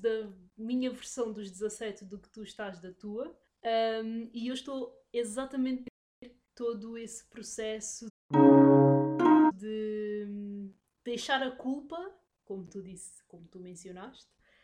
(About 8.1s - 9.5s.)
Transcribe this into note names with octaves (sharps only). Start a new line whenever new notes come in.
C#3 D#4
F4
D#4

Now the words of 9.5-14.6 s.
de hum, deixar a culpa, como tu disse, como tu mencionaste,